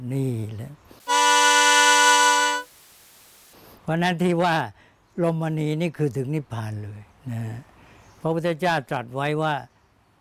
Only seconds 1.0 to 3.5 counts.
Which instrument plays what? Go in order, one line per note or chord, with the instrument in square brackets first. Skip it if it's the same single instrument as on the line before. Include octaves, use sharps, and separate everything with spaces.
[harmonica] D4 B4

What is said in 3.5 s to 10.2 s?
เพราะนั้นที่ว่าลมณีนี่คือถึงนิพพานเลยนะพระพุทธเจ้าตรัสไว้ว่า